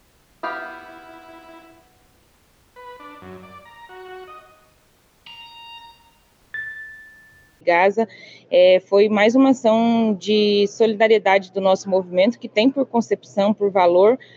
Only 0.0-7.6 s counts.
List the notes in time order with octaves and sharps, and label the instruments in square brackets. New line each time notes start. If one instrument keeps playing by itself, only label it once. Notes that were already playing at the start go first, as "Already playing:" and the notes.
[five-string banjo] B3 G4 F5 [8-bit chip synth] E4
[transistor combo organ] B4
D4
F#2
D5
A#5
F#4
F#4
D#5
[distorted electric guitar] A#5
[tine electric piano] A6